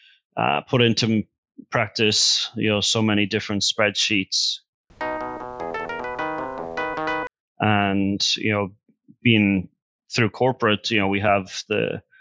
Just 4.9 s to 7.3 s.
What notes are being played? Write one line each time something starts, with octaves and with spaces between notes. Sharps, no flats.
B2 D#4
B2
B2
E2 G#4
A4
E2
A#4
B2 B4
D#3 B4
C3
E2
D#3 B4
D#3
B4